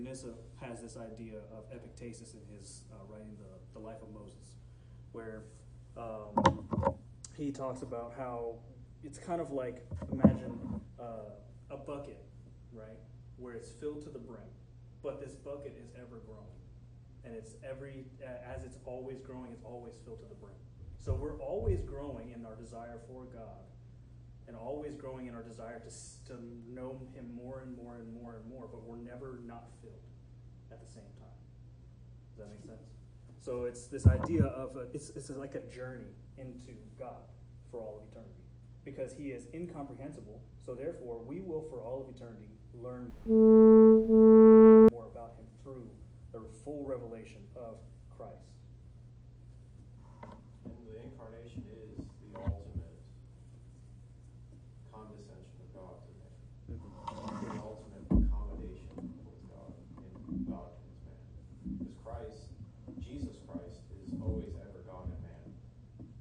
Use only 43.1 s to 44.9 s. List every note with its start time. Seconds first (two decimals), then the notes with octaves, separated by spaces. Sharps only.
43.29 A3
44.08 A3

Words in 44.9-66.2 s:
more about him through the full revelation of christ And the incarnation is the ultimate condescension of God to man. The ultimate accommodation towards God in God towards man. Because Christ, Jesus Christ, is always ever God and man.